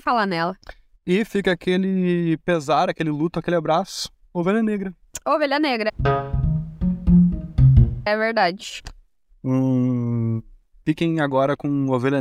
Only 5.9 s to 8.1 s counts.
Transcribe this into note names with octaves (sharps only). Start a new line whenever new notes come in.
C3
C#3
C#3
D#3
F#3
F3
D#3
C3
A#2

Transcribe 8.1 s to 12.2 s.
é verdade. Hum, fiquem agora com Ovelha